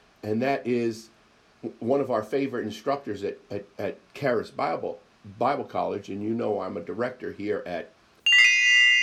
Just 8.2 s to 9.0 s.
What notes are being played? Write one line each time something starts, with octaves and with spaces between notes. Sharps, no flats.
F7
B6
C7
D#7